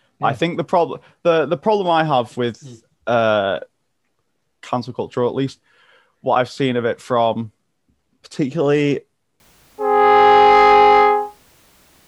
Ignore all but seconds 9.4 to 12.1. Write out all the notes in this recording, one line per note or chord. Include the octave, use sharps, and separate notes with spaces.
C4 G#4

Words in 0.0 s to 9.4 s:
Yeah. I think the problem the the problem I have with hmm. uh, cancel culture, or at least what I've seen of it from particularly,